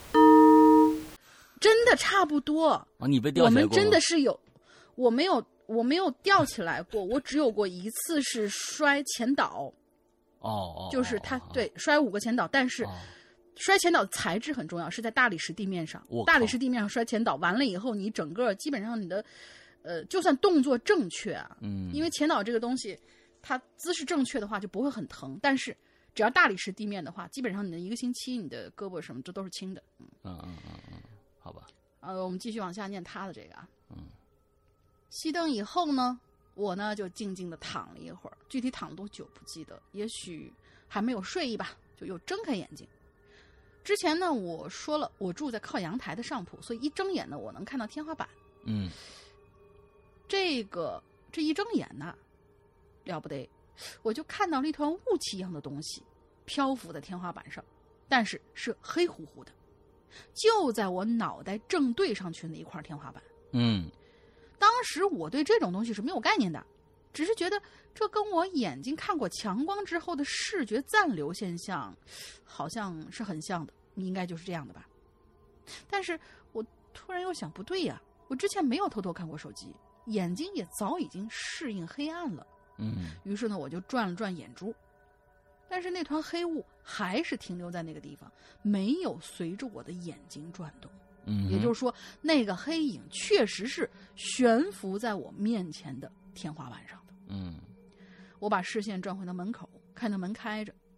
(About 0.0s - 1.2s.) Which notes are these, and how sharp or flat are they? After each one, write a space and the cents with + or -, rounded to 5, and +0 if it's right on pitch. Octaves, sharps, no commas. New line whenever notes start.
D#4 +0 A4 +35 A#5 +25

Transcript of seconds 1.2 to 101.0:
真的差不多。啊，你被吊我们起来过吗真的是有，我没有，我没有吊起来过，我只有过一次是摔前倒，哦哦，就是他哦对摔五个前倒，但是。哦摔前倒的材质很重要，是在大理石地面上我。大理石地面上摔前倒完了以后，你整个基本上你的，呃，就算动作正确啊，嗯，因为前倒这个东西，它姿势正确的话就不会很疼。但是只要大理石地面的话，基本上你的一个星期，你的胳膊什么这都是轻的。嗯，嗯嗯嗯嗯，好吧，呃，我们继续往下念他的这个啊。嗯，熄灯以后呢，我呢就静静的躺了一会儿，具体躺了多久不记得，也许还没有睡意吧，就又睁开眼睛。之前呢，我说了我住在靠阳台的上铺，所以一睁眼呢，我能看到天花板。嗯这个这一睁眼呐，了不得，我就看到了一团雾气一样的东西漂浮在天花板上，但是是黑乎乎的，就在我脑袋正对上去那一块天花板。嗯当时我对这种东西是没有概念的，只是觉得这跟我眼睛看过强光之后的视觉暂留现象，好像是很像的，应该就是这样的吧。但是我突然又想，不对呀，我之前没有偷偷看过手机，眼睛也早已经适应黑暗了。嗯于是呢，我就转了转眼珠，但是那团黑雾还是停留在那个地方，没有随着我的眼睛转动。嗯，也就是说，那个黑影确实是悬浮在我面前的天花板上的。嗯我把视线转回到门口，看到门开着，